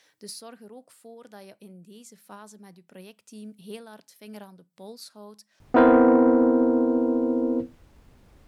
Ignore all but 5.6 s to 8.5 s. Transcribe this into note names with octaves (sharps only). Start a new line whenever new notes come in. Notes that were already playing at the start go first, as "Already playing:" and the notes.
B3 C4 E4 A#4 C5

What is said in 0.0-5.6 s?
Dus zorg er ook voor dat je in deze fase met je projectteam heel hard vinger aan de pols houdt